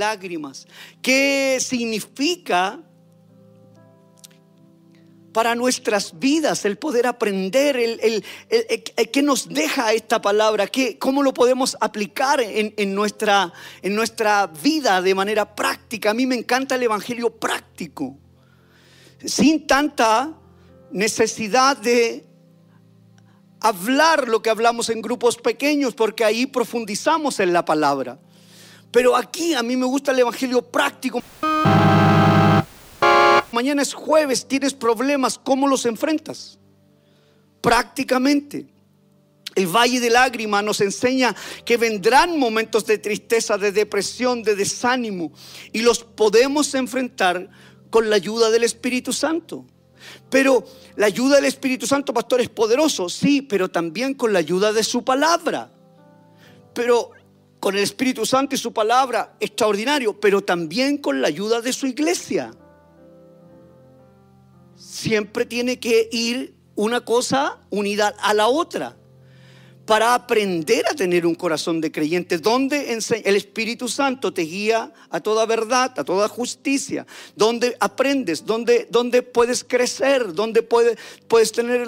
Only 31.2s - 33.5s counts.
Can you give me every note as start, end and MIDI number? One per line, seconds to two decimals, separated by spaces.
31.43 31.64 63
31.65 32.60 44
31.65 32.60 51
31.65 32.60 52
31.65 32.60 55
33.02 33.39 65
33.02 33.39 68
33.02 33.39 73
33.02 33.39 74
33.02 33.39 84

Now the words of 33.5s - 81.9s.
Mañana es jueves, tienes problemas, ¿cómo los enfrentas? Prácticamente. El valle de lágrimas nos enseña que vendrán momentos de tristeza, de depresión, de desánimo y los podemos enfrentar con la ayuda del Espíritu Santo. Pero la ayuda del Espíritu Santo, pastor, es poderoso, sí, pero también con la ayuda de su palabra. Pero con el Espíritu Santo y su palabra, extraordinario, pero también con la ayuda de su iglesia. Siempre tiene que ir una cosa unida a la otra. Para aprender a tener un corazón de creyente, donde el Espíritu Santo te guía a toda verdad, a toda justicia, donde aprendes, donde, puedes crecer, donde puedes, puedes tener